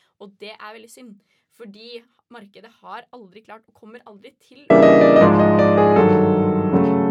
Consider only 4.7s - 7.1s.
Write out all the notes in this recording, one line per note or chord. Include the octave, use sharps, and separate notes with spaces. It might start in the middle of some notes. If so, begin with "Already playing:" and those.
Already playing: C#3 E3 G3 A#3 D4 E5
D#5
D5
D#5
G#2 F3 G#3 D5
D#5
D5
G#4
G2 D#3 F#3 A4
C#3 F#3 A3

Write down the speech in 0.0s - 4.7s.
Og det er veldig synd. Fordi markedet har aldri klart, og kommer aldri til,